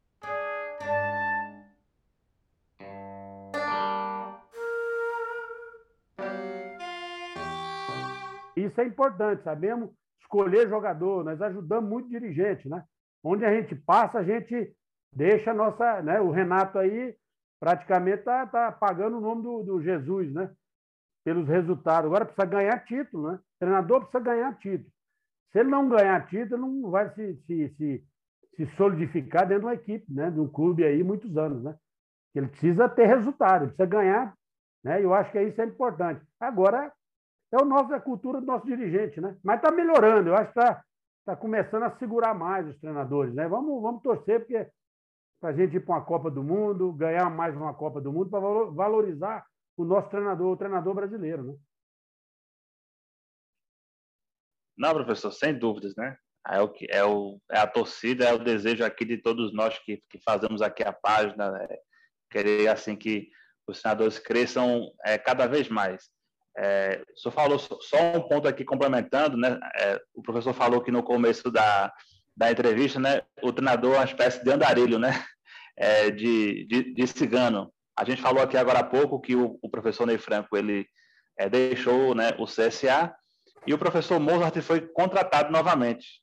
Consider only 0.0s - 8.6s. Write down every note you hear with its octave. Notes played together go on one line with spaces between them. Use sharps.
D4 G#4
G#2 D4 A5
G2
D4
G3 A#3
A#4
F#3 G3 B3 G4 F5
F4
E2 G4 C#6
C2